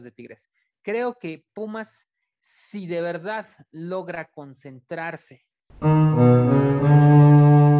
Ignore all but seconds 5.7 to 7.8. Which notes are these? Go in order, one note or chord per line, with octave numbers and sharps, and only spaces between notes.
D#3
B2
C#3
D3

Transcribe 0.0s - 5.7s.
de Tigres. Creo que Pumas, si de verdad logra concentrarse